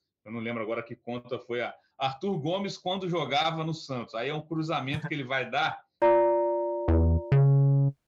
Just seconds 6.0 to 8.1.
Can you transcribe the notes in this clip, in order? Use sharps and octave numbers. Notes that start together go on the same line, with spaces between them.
F4 D5 A#5
E2
C#3